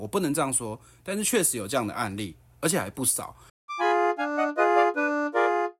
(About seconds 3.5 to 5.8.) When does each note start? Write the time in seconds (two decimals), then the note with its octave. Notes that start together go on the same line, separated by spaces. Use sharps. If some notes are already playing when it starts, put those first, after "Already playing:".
3.69 D6
3.79 F4 G#4 G#5 B5
4.18 D4 F5 G#5
4.38 D#5 F#5
4.57 F4 G#4 B4 D#5
4.76 D5 F5
4.96 D4 B4
5.34 F4 G#4 A#4 D5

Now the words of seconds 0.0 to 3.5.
我不能这样说，但是确实有这样的案例，而且还不少。